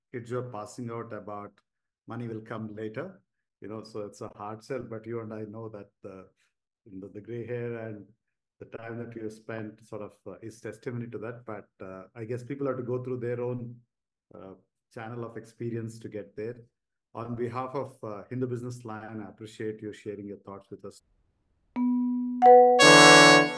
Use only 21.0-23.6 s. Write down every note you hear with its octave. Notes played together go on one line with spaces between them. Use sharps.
B3
B4 F#5
D3 E3 C#5